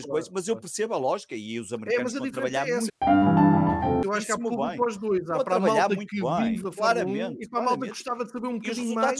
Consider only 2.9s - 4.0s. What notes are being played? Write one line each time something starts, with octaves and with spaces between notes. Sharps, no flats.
G5
G2 F5
E3 G3
G2 A5
E3 G3
E2 A5
C3 F3 A3 G5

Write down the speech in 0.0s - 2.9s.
claro, coisas, mas eu claro. percebo a lógica e os É, americanos mas a estão a diferença trabalhar é essa.